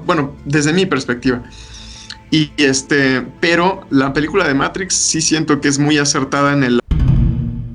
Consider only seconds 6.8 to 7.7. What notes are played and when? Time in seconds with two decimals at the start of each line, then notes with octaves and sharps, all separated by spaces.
6.91 D#3
6.99 C3
7.08 E3
7.16 A#2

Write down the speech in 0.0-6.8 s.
Bueno, desde mi perspectiva. Y este, pero la película de Matrix sí siento que es muy acertada en el